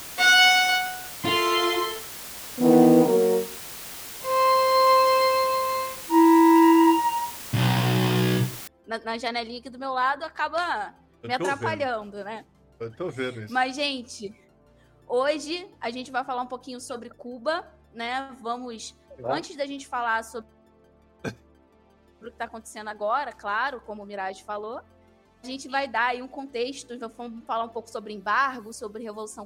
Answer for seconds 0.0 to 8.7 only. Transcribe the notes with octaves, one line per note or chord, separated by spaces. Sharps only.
F#5
F4 A4 E5 C6
D#3 E3 B3
F#3 A#3 A#4
C5 C6
E4 A#5
B1